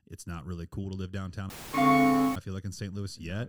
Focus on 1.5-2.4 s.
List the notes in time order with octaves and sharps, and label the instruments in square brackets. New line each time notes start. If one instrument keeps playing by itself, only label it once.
[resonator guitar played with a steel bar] D3 G#3 F5 [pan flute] C4 [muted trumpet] C#6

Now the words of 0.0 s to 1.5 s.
It's not really cool to live downtown.